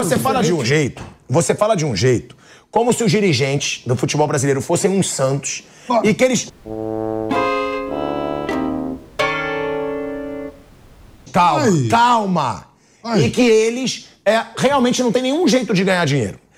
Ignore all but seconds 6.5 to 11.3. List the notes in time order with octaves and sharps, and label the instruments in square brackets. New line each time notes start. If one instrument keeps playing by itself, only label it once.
[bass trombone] A2
[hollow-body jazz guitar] C#4 F5 B5 [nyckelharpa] G#4 C5
[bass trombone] D2 [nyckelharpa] E4
[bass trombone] D#2 [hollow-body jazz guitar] C4 D#4 G4
[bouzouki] D#3 C#4 D4 A4